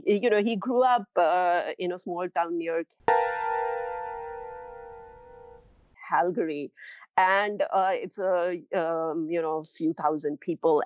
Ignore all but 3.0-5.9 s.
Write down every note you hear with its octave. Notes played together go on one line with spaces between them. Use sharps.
A#4 B4 F5 G5 A5 A#5